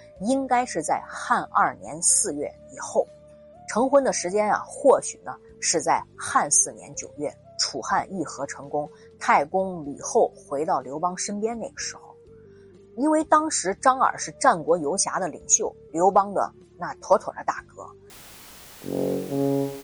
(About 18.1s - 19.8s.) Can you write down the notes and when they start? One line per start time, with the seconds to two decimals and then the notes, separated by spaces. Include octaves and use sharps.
18.85 F#1
19.29 C#3